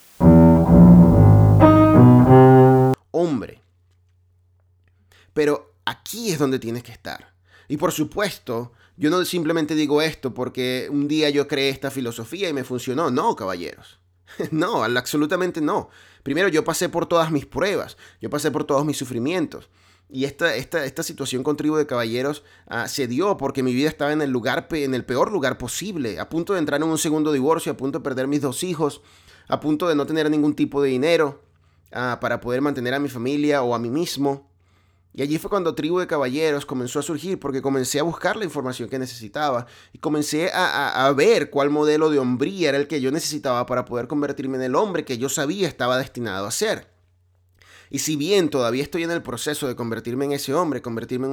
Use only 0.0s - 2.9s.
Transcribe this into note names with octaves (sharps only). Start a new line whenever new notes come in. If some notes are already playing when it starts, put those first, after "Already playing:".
E2
A#1 E2
G#1
D#4
B2
C3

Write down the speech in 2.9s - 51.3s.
hombre. Pero aquí es donde tienes que estar. Y por supuesto, yo no simplemente digo esto porque un día yo creé esta filosofía y me funcionó. No, caballeros. No, absolutamente no. Primero yo pasé por todas mis pruebas, yo pasé por todos mis sufrimientos. Y esta, esta, esta situación con Tribu de Caballeros ah, se dio porque mi vida estaba en el, lugar, en el peor lugar posible, a punto de entrar en un segundo divorcio, a punto de perder mis dos hijos, a punto de no tener ningún tipo de dinero ah, para poder mantener a mi familia o a mí mismo. Y allí fue cuando Tribu de Caballeros comenzó a surgir porque comencé a buscar la información que necesitaba y comencé a, ver cuál modelo de hombría era el que yo necesitaba para poder convertirme en el hombre que yo sabía estaba destinado a ser. Y si bien todavía estoy en el proceso de convertirme en ese hombre, convertirme en